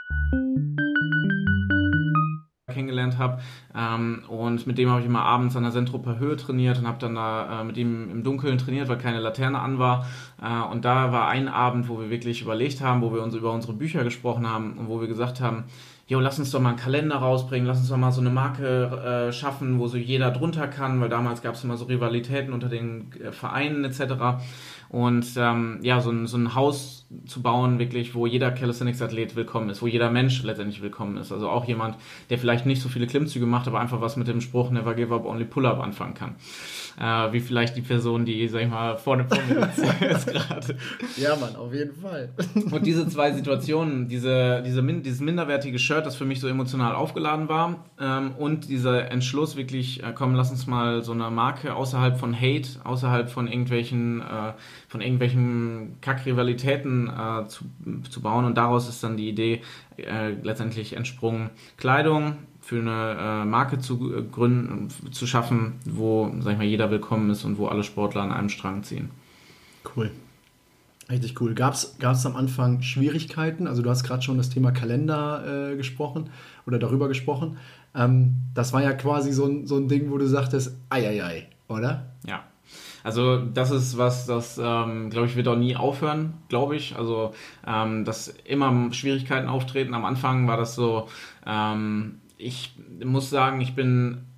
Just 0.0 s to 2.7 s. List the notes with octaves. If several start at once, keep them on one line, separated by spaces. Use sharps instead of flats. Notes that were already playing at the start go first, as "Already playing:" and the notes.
Already playing: F#6
D2
C4
D3
D4 G6
F#6
D#3
F#6
G3
G6
F#2 F#6
D4 F#6
D#3 F#6
D#6